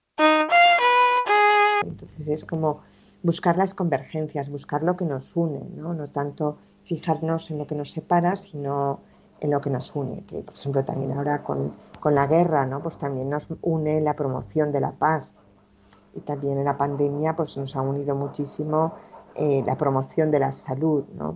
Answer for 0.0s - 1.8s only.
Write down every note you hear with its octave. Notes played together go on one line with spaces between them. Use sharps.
D#4
F5
B4
G#4